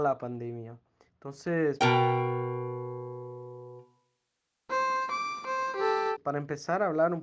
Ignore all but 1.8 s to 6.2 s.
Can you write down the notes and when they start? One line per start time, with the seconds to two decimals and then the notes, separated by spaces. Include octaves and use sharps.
1.81 B2 A#4 G5
4.71 C5
5.11 D6
5.47 C5
5.76 G4 A4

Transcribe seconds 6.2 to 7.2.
para empezar hablar un